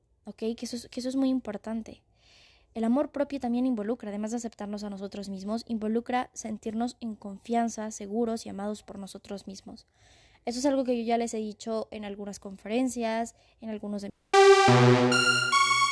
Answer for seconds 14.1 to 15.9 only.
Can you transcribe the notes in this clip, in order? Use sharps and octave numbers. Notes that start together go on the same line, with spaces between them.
G4
B2
F6
C#6